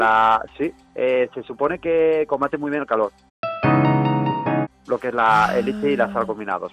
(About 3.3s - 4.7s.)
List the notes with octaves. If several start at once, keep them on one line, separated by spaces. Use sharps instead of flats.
E5
C#3 E3 G#3 B3 D#4 D#5
A#5
A#5
A#5
C#3 E3 G#3 B3 D#4 G#5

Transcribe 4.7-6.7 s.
lo que es la, el lichi y la sal combinados.